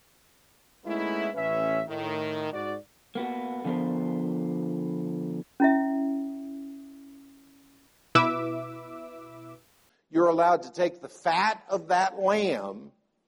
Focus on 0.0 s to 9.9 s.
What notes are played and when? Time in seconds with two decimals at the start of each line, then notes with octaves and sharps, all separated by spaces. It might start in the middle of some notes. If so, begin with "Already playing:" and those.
0.85 G#3 A3 B3 C#4 D#4 E4
1.35 A1 C#4 B4 E5
1.87 A2 D#3
2.53 G#2 F#4 D5
3.15 A#3 B3 F#4
3.64 D3 F3 B3 G4 A#4 C5
5.60 C#4 E4 E5
8.15 B2 E4 B4 E5 D6 E6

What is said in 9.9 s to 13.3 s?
you're allowed to take the fat of that lamb